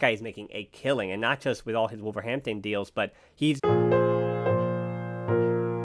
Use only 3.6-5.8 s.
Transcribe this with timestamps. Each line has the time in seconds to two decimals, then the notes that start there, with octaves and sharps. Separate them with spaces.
3.63 A#2 F3 G#4
3.92 C5
4.46 A#2 F3 C5
5.28 A#2 F3 A#4